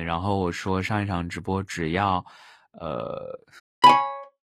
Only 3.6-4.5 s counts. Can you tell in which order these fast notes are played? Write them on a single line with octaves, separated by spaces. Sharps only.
B5 G#5 C#5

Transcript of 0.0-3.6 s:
然后我说上一场直播只要呃